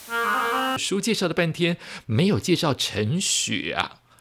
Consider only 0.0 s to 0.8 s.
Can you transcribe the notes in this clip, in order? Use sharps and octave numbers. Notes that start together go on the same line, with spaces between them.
A#3
G#3
C4
A#3
C4